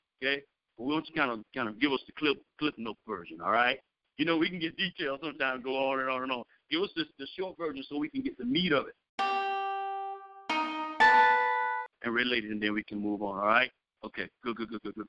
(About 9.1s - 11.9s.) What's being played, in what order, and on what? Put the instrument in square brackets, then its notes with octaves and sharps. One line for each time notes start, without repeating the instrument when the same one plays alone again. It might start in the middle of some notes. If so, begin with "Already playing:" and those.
[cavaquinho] G4
D#4
B4 A5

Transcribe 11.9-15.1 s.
and relate it, and then we can move on. All right? Okay. Good. Good. Good. Good. Good.